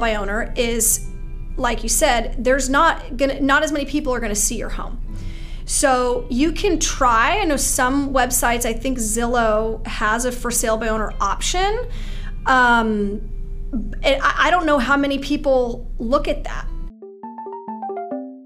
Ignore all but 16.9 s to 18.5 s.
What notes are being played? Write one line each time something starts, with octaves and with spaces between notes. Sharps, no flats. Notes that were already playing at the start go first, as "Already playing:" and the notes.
Already playing: A3
G4
A#3 A5
A5
G4
A#5
A3 A5
G5
G4
F5
C4 D5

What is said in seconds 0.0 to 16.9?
by owner is, like you said, there's not gonna not as many people are gonna see your home. So you can try. I know some websites. I think Zillow has a for sale by owner option. Um, I don't know how many people look at that.